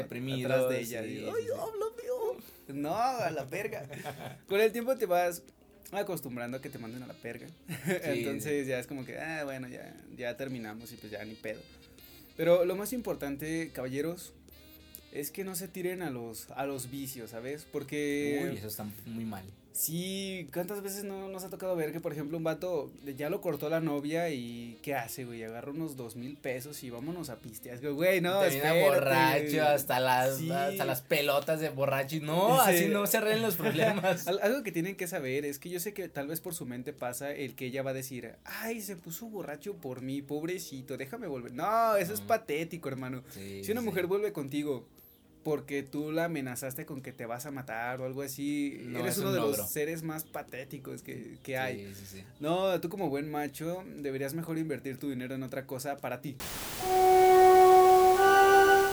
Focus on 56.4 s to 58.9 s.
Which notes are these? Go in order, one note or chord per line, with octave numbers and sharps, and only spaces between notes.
F#4
G4 F#6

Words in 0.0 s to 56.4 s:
Deprimidos, Atrás de ella. y, Ay, mío. No, a la verga. Con el tiempo te vas acostumbrando a que te manden a la perga. Entonces ya es como que, ah, bueno, ya, ya terminamos y pues ya ni pedo. Pero lo más importante, caballeros, es que no se tiren a los, a los vicios, ¿sabes? Porque Uy, eso está muy mal. sí, ¿cuántas veces no nos ha tocado ver que, por ejemplo, un vato ya lo cortó la novia y ¿qué hace, güey? Agarra unos dos mil pesos y vámonos a pistear. Güey, no, Termina borracho hasta las, Sí. hasta las pelotas de borracho. y No, Sí. así no se arreglan los problemas. Al- Algo que tienen que saber es que yo sé que tal vez por su mente pasa el que ella va a decir, ay, se puso borracho por mí, pobrecito, déjame volver. No, eso es Mm. patético, hermano. Sí, Si una mujer vuelve contigo porque tú la amenazaste con que te vas a matar o algo así, No, eres es uno un de logro. los seres más patéticos que, que hay. Sí, sí, sí. No, tú como buen macho deberías mejor invertir tu dinero en otra cosa para ti,